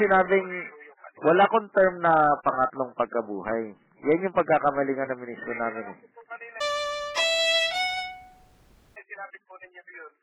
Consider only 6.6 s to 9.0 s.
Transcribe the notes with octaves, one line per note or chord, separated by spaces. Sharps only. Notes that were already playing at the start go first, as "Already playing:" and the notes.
Already playing: D5
E5
F#5